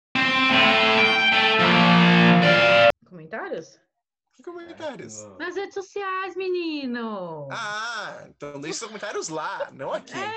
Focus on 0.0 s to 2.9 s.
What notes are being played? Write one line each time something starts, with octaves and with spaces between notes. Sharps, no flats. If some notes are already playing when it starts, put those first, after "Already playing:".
C4
A2
G5
A3
F3 A#3
D5 F5